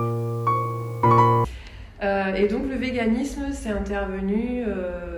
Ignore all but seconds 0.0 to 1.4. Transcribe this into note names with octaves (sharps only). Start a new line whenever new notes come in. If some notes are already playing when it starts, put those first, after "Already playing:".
Already playing: A#2 D6
C#6
A#2 B5
C#6
B5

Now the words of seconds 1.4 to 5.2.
Et donc le véganisme, c'est intervenu